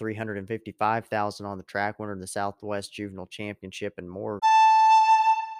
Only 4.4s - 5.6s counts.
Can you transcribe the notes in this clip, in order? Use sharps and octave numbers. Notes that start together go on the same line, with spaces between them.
A5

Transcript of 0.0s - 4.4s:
355000 on the track, winner of the Southwest Juvenile Championship and more